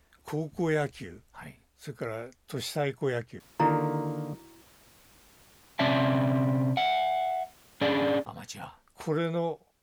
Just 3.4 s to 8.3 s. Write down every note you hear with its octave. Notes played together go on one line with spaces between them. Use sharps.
D3 D#3 A#3 E4 F#4 A#5
C3 C4 C#4 D5 E5 A5
E5 F#5
C#4 D4 G#4 D5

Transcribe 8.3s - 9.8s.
アマチュア。これの